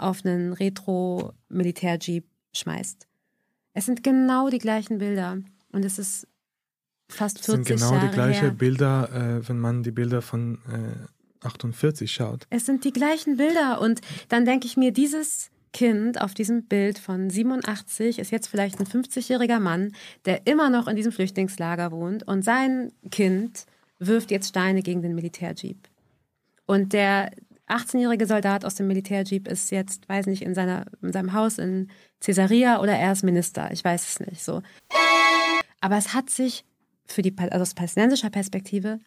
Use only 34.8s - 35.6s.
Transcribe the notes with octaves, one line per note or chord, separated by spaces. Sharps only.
E4 E5 G#5 C#6